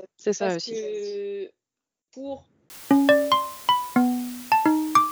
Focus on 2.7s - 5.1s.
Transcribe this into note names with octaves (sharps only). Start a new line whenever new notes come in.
C#4
D5
C6
B5
B3
A5
D#4
D6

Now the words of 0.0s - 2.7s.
c'est ça parce aussi. que pour